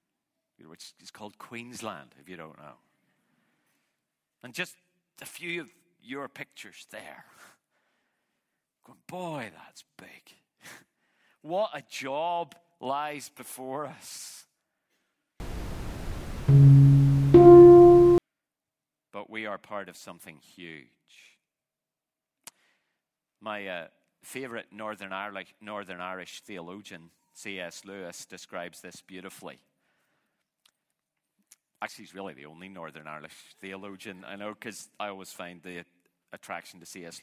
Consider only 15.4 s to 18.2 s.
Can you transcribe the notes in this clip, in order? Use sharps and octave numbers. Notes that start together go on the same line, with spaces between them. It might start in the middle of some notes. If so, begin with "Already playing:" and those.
C#3
F4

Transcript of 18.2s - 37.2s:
But we are part of something huge. My uh, favorite Northern Irish, Northern Irish theologian, C.S. Lewis, describes this beautifully. Actually, he's really the only Northern Irish theologian I know because I always find the attraction to C.S.